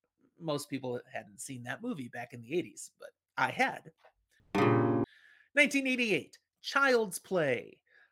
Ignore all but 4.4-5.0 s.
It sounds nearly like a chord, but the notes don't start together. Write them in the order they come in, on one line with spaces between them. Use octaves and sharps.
G2 C#3 A#2